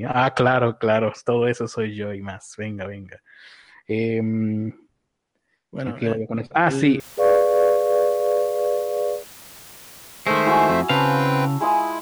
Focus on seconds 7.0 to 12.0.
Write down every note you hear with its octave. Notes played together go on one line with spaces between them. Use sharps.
G#4 B4 D5 F5 C#6
D#3 G#3 A3 C5 E5
E4 F#4 G#4
F2
C#3 C4 B4 F5 G5 A5
G#3 E4 F4 D#5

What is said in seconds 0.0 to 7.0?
Ah, claro, claro, todo eso soy yo y más. Venga, venga. Em, bueno, eh, ah, sí.